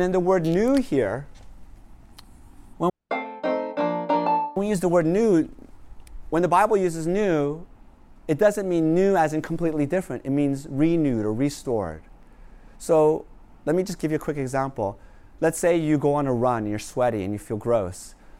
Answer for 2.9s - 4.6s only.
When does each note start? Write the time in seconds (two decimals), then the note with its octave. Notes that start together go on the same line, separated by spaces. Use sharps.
3.11 A3 C4 F5
3.44 A3 C4 D#4
3.77 F3 A#3 D4
4.09 F3 A#3 D4 A#5
4.26 A5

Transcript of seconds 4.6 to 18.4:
we use the word new, when the Bible uses new, it doesn't mean new as in completely different. It means renewed or restored. So let me just give you a quick example. Let's say you go on a run and you're sweaty and you feel gross.